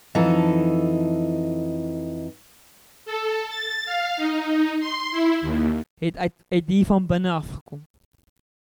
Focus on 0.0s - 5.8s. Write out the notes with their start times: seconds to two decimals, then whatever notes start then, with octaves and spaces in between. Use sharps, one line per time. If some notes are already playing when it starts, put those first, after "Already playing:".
0.15 F2 E3 D#4 A4
3.06 A4
3.49 A6
3.86 F5
4.17 D#4
4.80 C6
5.12 E4
5.41 D#2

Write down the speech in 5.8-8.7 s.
het uit uit hier van binne af gekom.